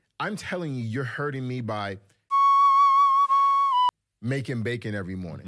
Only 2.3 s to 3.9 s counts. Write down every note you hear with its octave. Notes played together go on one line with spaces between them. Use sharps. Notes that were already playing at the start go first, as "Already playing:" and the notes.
Already playing: C#6
C#6
B5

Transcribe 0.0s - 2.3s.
I'm telling you you're hurting me by